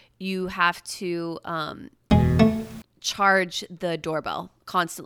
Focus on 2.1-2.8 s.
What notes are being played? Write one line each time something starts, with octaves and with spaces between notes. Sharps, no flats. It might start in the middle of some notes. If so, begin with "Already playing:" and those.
F#1 E2 B2 G#3
A3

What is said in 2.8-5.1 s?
charge the doorbell constant.